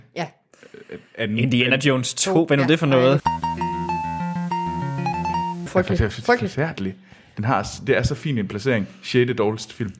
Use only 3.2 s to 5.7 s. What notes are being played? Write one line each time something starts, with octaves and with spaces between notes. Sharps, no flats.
E2 A#5
E2 A#5
F3 A#5
E2
E2 A5
E2
F3
F3
F3 A#5
E2
C#3
F3
G#5
E2 A5
A5
F3 A#5